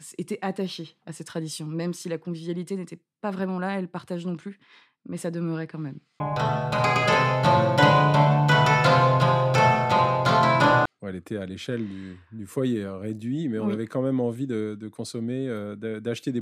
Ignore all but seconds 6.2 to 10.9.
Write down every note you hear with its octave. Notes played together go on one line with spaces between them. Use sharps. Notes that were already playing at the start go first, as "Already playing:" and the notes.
Already playing: D3 G#3
B2 A3
B2 G#3
G#4
G#4
C3 G#3 A4
A2 F3 A3
D3 G#3 B4
D3 A3
B2 A3 B4
A4
C3 F3 G#3 F4
C3 F3 G#3
B2 A3 A4
C3 F3 G#3
C3 F3 A3 F4
E4
B2 G#3 D4